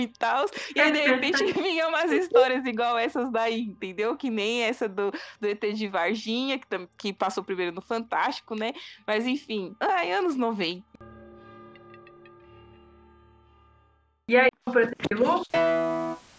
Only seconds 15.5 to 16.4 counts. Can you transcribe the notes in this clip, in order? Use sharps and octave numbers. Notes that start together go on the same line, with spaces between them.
E3 B3 E5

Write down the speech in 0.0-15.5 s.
E tal. E aí, de repente, vinha umas histórias igual essas daí, entendeu? Que nem essa do, do ET de Varginha, que, que passou primeiro no Fantástico, né? Mas enfim, ai, anos 90. E aí, pro ET Bilu?